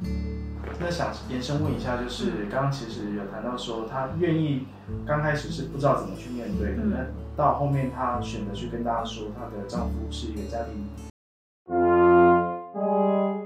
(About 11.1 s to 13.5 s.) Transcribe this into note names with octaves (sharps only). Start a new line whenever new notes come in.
F2 F4
G3 G#3 G#4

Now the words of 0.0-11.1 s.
那想延伸问一下，就是刚刚其实有谈到说，她愿意刚开始是不知道怎么去面对的，那到后面她选择去跟大家说，她的丈夫是一个家庭